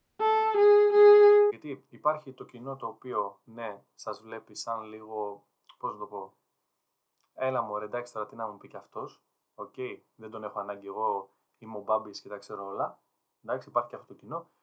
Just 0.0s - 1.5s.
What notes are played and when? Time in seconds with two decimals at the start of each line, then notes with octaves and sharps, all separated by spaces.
0.21 A4
0.57 G#4
0.93 G#4